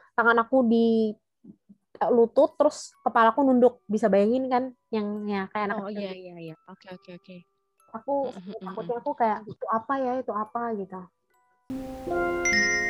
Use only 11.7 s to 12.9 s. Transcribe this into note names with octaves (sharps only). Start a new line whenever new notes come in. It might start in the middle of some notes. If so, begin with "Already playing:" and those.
Already playing: C4
F4 C5 F5
C7
G#3 A#6